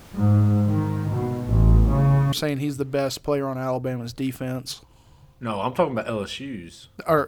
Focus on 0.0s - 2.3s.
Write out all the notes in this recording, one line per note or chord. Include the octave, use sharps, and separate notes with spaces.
G#2
D#3
B2
A1
C#3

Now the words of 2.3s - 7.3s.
saying he's the best player on Alabama's defense No, I'm talking about LSU's. or